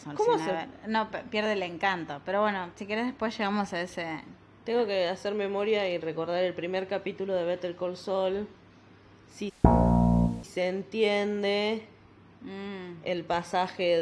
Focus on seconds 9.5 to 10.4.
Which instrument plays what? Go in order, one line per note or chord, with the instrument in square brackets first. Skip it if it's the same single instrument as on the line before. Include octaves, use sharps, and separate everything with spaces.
[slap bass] A#1